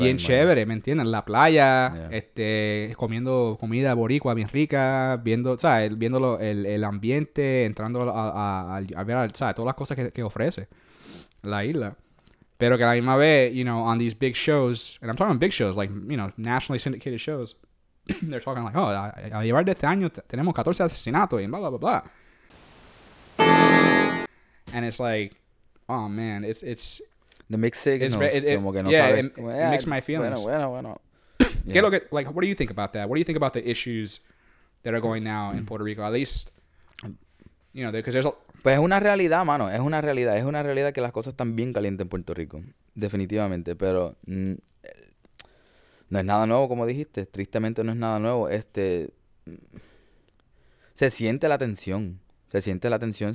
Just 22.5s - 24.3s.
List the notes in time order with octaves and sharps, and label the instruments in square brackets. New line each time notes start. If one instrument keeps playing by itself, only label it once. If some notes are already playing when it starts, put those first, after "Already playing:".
[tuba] F1 [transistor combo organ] E3 A5 D6 [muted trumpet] G#3 [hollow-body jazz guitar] A4